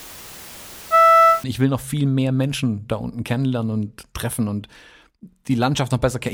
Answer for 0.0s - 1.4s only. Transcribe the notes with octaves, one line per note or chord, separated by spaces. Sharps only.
E5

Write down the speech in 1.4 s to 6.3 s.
Ich will noch viel mehr Menschen da unten kennenlernen und treffen und die Landschaft noch besser kennen.